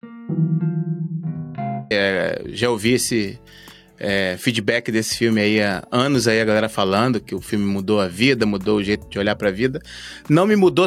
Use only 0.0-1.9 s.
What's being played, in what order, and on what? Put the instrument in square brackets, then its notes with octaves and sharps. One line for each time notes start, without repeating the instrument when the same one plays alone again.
[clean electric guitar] A#3
[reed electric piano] D#3 E3 F#3
[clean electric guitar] F3
D#2 B2
C3 G#3 F5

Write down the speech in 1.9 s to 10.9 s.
É, já ouvi esse, é, feedback desse filme aí há anos aí a galera falando que o filme mudou a vida, mudou o jeito de olhar pra vida. Não me mudou